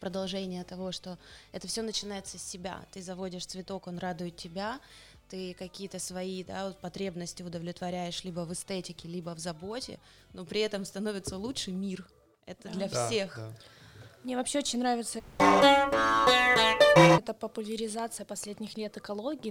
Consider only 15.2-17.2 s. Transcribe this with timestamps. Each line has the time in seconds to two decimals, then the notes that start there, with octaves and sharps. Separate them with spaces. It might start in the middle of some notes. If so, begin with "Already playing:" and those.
15.40 F#2
15.62 C#4
15.92 A2
16.27 B3
16.56 A3
16.80 D5
16.96 D#3